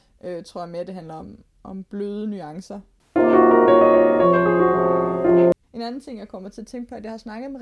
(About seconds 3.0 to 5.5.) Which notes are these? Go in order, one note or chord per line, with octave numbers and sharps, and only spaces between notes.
C#2 C3 D#3 A#3 F4
F#4
A#4
C#2 C3 D#3 A#3 C#5
D#5
C#5
C#2 C3 F3 C#5
C5
G#4
F#4
C#2 C3 F3
C#2 C3 F3 F4